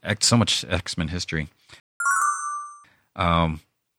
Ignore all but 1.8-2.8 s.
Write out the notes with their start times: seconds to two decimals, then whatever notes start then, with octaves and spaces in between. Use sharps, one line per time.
2.00 F6
2.05 C#6
2.11 F#6
2.16 E6
2.21 D6